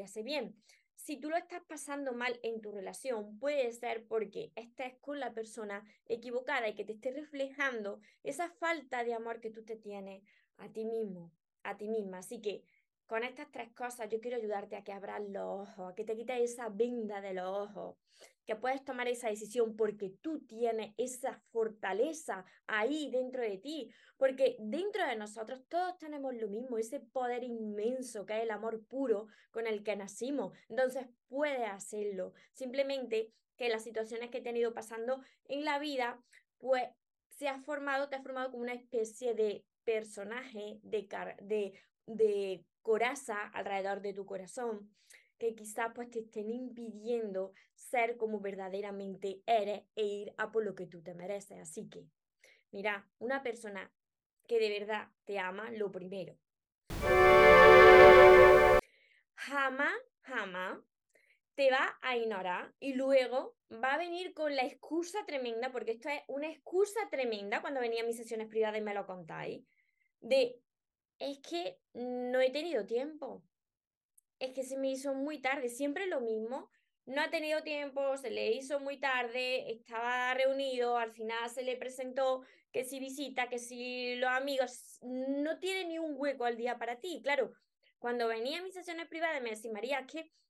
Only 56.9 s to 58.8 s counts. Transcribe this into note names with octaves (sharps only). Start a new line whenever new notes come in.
F#4 A4 C5 D5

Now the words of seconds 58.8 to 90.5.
jamás, jamás te va a ignorar y luego va a venir con la excusa tremenda, porque esto es una excusa tremenda cuando venía a mis sesiones privadas y me lo contáis, de es que no he tenido tiempo, es que se me hizo muy tarde, siempre lo mismo, no ha tenido tiempo, se le hizo muy tarde, estaba reunido, al final se le presentó que si visita, que si los amigos, no tiene ni un hueco al día para ti. Claro, cuando venía a mis sesiones privadas me decía, María, que es